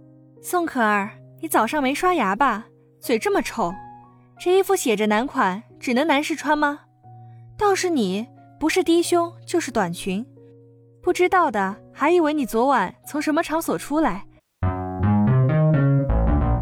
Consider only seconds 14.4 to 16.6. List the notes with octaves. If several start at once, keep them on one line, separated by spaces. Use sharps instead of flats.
F#2
G#2
C3
D#3
C#3
A1
D2
A#1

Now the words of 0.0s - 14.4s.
宋可儿，你早上没刷牙吧？嘴这么臭，这衣服写着男款，只能男士穿吗？倒是你。不是低胸就是短裙，不知道的还以为你昨晚从什么场所出来，